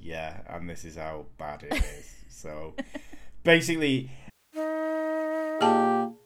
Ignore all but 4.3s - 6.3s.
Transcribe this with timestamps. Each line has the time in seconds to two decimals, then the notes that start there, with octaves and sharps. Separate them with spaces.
4.54 D#4
5.61 A#2 G4 G#4 A5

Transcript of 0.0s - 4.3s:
Yeah, and this is how bad it is. so, basically,